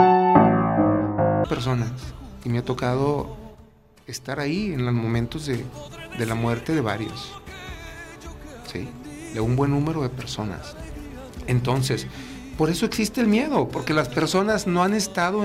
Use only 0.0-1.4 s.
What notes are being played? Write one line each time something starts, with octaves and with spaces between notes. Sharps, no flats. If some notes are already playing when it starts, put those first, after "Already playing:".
Already playing: F#3 F#5 A5
A1
G#2
G#1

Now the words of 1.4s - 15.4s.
personas. Y me ha tocado estar ahí en los momentos de, de la muerte de varios. ¿Sí? De un buen número de personas. Entonces, por eso existe el miedo, porque las personas no han estado